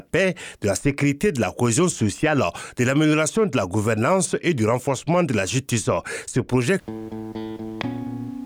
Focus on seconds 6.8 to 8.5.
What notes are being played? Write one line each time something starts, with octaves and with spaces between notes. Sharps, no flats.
A2
A2
A2
A2
A#2 B3 C#4
A#2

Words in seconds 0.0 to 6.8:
paix, de la sécurité, de la cohésion sociale, de l'amélioration de la gouvernance et du renforcement de la justice. Ce projet